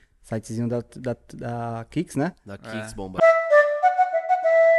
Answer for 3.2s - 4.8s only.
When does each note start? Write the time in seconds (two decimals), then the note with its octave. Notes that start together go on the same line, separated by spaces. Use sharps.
3.21 E5
3.51 D5
3.83 F#5
3.98 F#5
4.13 E5
4.29 F#5
4.44 E5